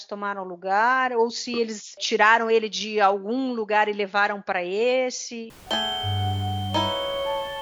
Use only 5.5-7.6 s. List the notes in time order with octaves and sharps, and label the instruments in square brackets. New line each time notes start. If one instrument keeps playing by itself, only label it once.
[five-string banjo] A3 G#4 [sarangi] F#5 [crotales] G7
[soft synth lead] G2
[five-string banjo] D#4 E4 B4 [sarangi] C#5 [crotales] G7
[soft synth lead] A5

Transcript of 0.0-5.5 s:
tomaram lugar, ou se eles tiraram ele de algum lugar e levaram para esse.